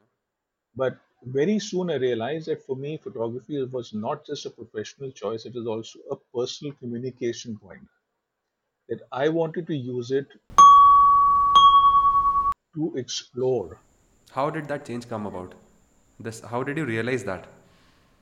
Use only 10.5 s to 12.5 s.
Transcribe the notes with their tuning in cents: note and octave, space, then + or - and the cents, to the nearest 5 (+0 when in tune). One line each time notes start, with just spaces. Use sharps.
C#6 +35
C#6 +20